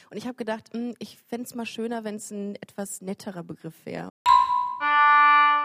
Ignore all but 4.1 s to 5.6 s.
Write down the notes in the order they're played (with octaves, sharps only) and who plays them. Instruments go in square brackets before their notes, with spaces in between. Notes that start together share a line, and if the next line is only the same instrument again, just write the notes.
[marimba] B5 C6
[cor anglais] D4